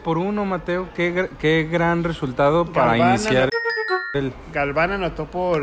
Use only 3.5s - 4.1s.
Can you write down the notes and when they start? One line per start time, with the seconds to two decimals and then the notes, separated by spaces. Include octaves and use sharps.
3.52 A#4 A#6
3.64 A#4
3.70 A6
3.76 A4
3.88 F#4 F6